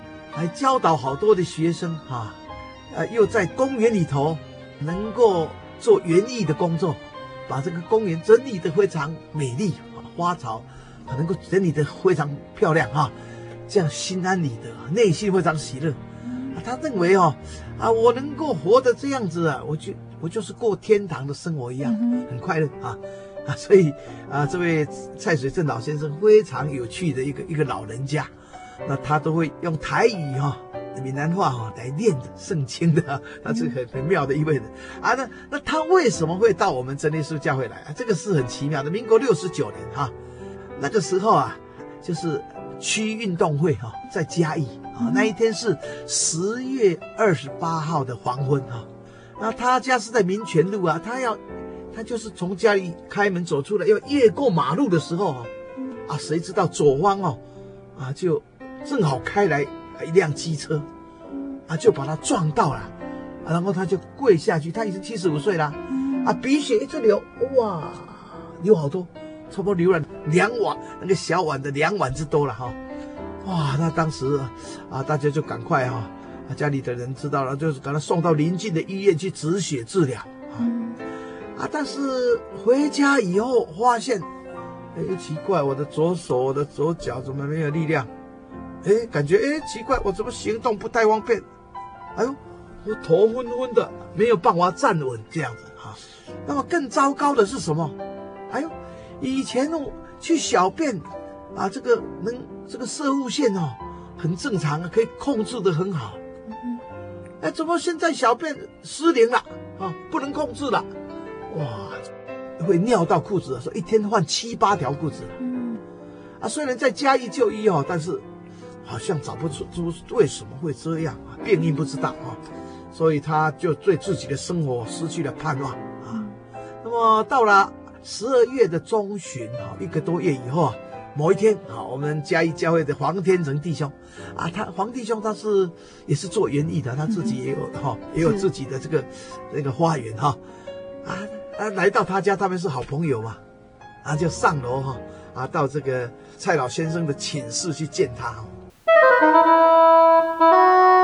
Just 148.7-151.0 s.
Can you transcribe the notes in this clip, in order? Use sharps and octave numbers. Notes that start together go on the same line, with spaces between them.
E5
D#5
C5
B4
D#4
E4
E4
E4
F#4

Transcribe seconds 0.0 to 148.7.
来教导好多的学生哈，呃，又在公园里头能够做园艺的工作，把这个公园整理得非常美丽，花草能够整理得非常漂亮哈，这样心安理得，内心非常喜乐。啊，他认为哦，啊，我能够活得这样子啊，我就我就是过天堂的生活一样，很快乐啊。啊， 所以啊，这位蔡水正老先生非常有趣的一个一个老人家，那他都会用台语哈、哦、闽南话哈、哦、来念圣经的，他是很很妙的一位人啊。那那他为什么会到我们真耶稣教会来啊？这个是很奇妙的。民国六十九年哈、那个时候啊，就是区运动会哈、在嘉义啊，那一天是十月二十八号的黄昏哈、那他家是在民权路啊，他要。他就是从家里开门走出来，要越过马路的时候啊，啊，谁知道左方哦，啊，就正好开来一辆机车，啊，就把他撞到了，然后他就跪下去，他已经七十五岁了，啊，鼻血一直流，哇，流好多，差不多流了两碗那个小碗的两碗之多了哈，哇，那当时啊，大家就赶快哈，啊，家里的人知道了，就是把他送到邻近的医院去止血治疗。啊！但是回家以后发现，哎，奇怪，我的左手、我的左脚怎么没有力量？哎，感觉哎，奇怪，我怎么行动不太方便？哎呦，我头昏昏的，没有办法站稳，这样子哈。那么更糟糕的是什么？哎呦，以前我去小便，啊，这个能这个射物线哦很正常啊，可以控制的很好。哎，怎么现在小便失灵了啊？不能控制了。哇，会尿到裤子的时候，一天换七八条裤子了。嗯，啊，虽然在嘉义就医哦，但是好像找不出出为什么会这样啊，病因不知道啊，所以他就对自己的生活失去了盼望啊。那么到了十二月的中旬啊，一个多月以后啊，某一天啊，我们嘉义教会的黄天成弟兄啊，他黄弟兄他是也是做园艺的，他自己也有哈，也有自己的这个那个花园哈，啊。啊，来到他家，他们是好朋友嘛，啊，就上楼哈，啊，到这个蔡老先生的寝室去见他。